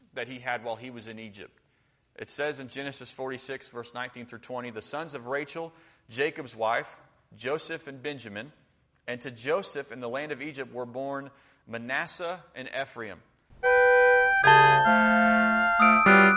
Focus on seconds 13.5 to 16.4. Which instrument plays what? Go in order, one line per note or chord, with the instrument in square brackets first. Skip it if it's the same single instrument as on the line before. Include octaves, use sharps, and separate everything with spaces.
[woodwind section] B4 [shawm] G5
[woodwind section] C2 C#3 [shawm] G#4 [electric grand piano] A5 G#6 [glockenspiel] G6 G7
[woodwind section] F3 A3 [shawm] F5
[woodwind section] F3 A3 [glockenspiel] D#6 E6 D7
[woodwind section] F#3 B3 C4 [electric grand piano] G3 [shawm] F4 [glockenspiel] D6 F#6 D7